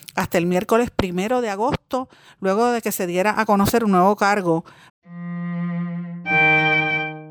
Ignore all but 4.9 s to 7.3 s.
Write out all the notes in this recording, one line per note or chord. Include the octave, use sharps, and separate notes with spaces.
F3
D#3 G5